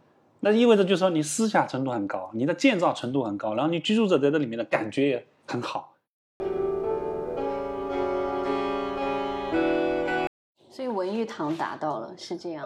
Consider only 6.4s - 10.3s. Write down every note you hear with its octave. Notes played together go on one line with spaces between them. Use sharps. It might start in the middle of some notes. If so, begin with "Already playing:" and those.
Already playing: E2 D3 F#3 A3 G4
G4
E2 D3 F#3 A3 A4
A4
A4
B4
C#3 G3 C#4 A4
G4
C#3 G3 C#4 F#4
F#4
F#4
C#3 G3 C#4
C#3 G3 C#4
E3 B3 D4 E4 F#4
E3 B3 D4 F#4